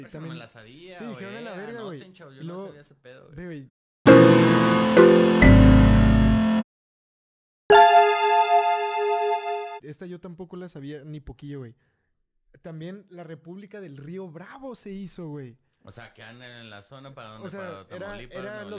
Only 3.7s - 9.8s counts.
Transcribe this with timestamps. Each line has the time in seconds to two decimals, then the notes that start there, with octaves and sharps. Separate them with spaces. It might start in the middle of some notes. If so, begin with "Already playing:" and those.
4.07 B2 E3 F3 A3 C4 C#4 A#4 C5
4.97 F3 F4 G4 B4
5.42 G#1 F#2 C3 D4 B6
7.70 G#4 F5 A5